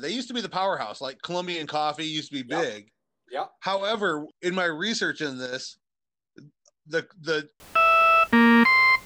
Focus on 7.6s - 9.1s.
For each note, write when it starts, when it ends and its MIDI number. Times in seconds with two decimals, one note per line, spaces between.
7.76 8.23 76
8.33 8.63 58
8.65 8.95 84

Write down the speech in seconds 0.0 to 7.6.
they used to be the powerhouse. Like Colombian coffee used to be big. Yeah. However, in my research in this, the the